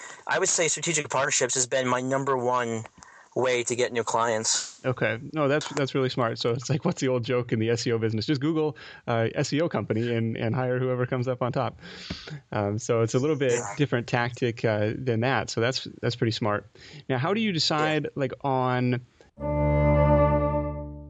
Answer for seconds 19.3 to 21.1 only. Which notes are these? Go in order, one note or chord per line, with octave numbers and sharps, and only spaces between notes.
D2 D4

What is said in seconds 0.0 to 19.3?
I would say strategic partnerships has been my number one way to get new clients. Okay, no, that's that's really smart. So it's like, what's the old joke in the SEO business? Just Google uh, SEO company and, and hire whoever comes up on top. Um, so it's a little bit different tactic uh, than that. So that's that's pretty smart. Now, how do you decide like on